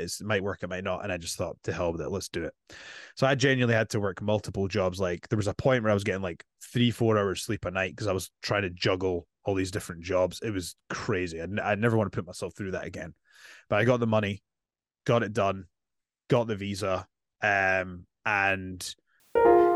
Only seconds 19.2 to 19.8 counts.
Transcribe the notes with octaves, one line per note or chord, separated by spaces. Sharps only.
A#4
F4 G#4